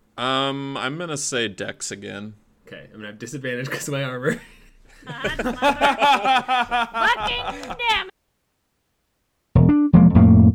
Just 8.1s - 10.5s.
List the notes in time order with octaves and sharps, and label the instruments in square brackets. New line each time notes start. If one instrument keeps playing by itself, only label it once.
[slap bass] E1
D4
E1 F3 G#3 A#3
F2 A2 A3 A#3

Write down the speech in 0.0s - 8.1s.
Um, I'm gonna say Dex again. Okay, I'm gonna have disadvantage because of my armor. God, mother- Fucking damn